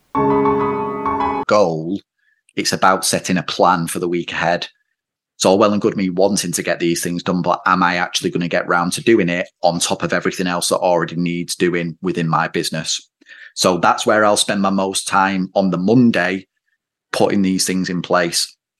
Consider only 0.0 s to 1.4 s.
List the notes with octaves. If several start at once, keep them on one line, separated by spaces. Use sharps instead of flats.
C#3 G#3 C#4 A5 C#6
B5 D#6
A5 C#6
B5 D#6
A5 C#6
G#5 B5